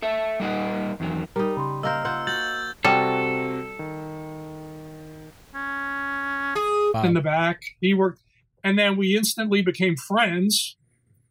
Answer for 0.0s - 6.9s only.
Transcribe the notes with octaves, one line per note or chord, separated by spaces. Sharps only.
A4 E5
G3 A#3 D#4 D#5 F#5
E2 D#3 F#3
G3 D#4 A#4
C#3 B5 C6
A#3 A#4 C5 D#5 F5 E6 F6
F4 C5 F#5
F#4 G6 A6 F#7
C3 G3 C4 F#4 A4
D#3
C#4
G#4 D#6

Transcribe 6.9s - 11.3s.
Wow. in the back, he worked, and then we instantly became friends.